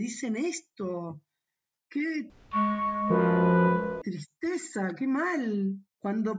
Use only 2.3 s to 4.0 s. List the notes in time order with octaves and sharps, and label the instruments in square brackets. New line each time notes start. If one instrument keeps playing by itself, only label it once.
[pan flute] G#3 [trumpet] C#6
[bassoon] F#2 [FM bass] F3 [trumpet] B4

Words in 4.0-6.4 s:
tristeza, qué mal. cuando